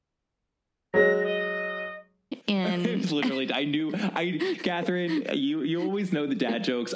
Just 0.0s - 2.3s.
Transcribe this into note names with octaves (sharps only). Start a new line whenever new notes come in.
F#3 G#3 A#6
D#5